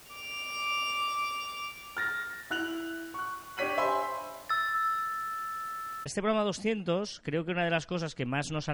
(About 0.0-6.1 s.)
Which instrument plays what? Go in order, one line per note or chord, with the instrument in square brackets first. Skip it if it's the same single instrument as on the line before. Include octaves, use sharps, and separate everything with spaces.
[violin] D6 F7
[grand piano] F6 A6 A#6
E4 F#6 F7 F#7
C#6 F#6
D4 G4 C#5 B6 D#7 F#7
C5 E5 G#5 B5 C6
[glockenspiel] E6 A6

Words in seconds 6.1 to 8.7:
este programa 200, creo que una de las cosas que más nos ha